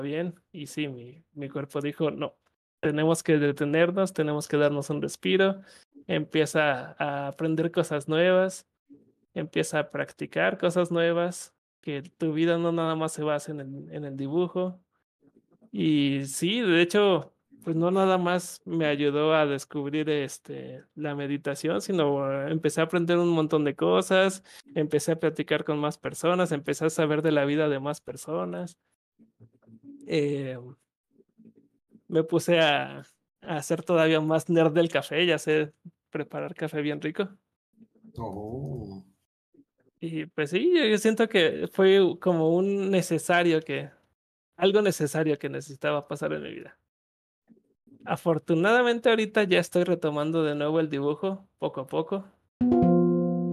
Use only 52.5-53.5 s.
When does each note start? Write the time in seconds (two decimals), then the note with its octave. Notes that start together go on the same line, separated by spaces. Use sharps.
52.61 B3
52.72 F4
52.82 F3